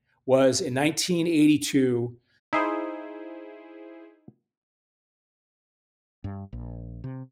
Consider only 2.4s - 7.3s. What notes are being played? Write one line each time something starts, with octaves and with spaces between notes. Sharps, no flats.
D#4 E4 G#4 C5
G2
A#1
C3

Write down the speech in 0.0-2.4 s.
was in 1982.